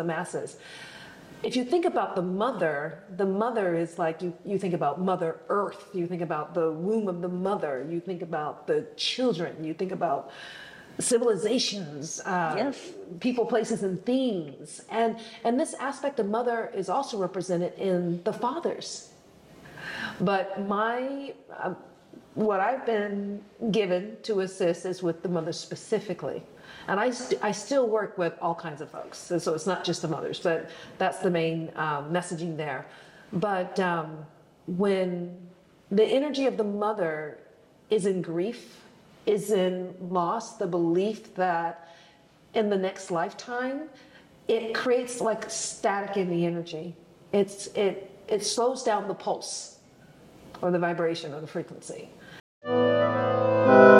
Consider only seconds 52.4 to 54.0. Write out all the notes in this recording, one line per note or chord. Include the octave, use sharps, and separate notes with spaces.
A2 E3 B3 D5
E5
D5
C5
C3 G#3 C4 B4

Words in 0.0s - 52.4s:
the masses if you think about the mother, the mother is like you, you think about Mother Earth, you think about the womb of the mother, you think about the children, you think about civilizations, uh, Yes. people, places, and things. And, and this aspect of mother is also represented in the fathers. But my, um, what I've been given to assist is with the mothers specifically. And I, st- I still work with all kinds of folks. So, so it's not just the mothers, but that's the main um, messaging there. But um, when the energy of the mother is in grief, is in loss, the belief that in the next lifetime, it creates like static in the energy. It's, it, it slows down the pulse or the vibration or the frequency.